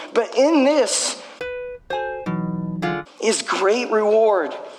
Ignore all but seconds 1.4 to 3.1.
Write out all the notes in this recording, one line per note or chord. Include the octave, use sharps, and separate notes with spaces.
B4
F#4 A4 C5 G#5
B2 E3 F#3 D#4
D3 G#3 F4